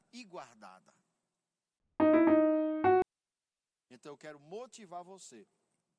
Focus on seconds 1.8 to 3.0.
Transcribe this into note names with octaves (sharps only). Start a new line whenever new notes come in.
D#4
E4
D#4
F#4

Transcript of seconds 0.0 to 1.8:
e guardada.